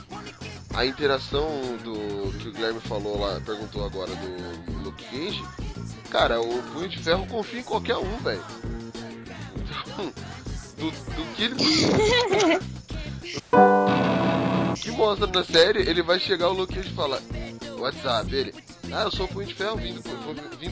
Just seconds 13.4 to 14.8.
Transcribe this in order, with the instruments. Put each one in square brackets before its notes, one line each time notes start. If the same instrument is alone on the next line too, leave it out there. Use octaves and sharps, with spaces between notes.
[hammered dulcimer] D3 [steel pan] G3 D4 A#4 [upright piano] B4
[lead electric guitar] B1 F2 [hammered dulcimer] E4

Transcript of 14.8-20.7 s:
que mostra na série, ele vai chegar o Luke Cage e falar: WhatsApp, ele. Ah, eu sou o Punho de Ferro, vim, vim,